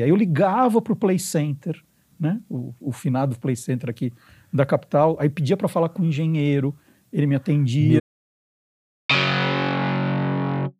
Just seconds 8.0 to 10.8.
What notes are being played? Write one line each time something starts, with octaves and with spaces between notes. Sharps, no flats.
C#3 F#3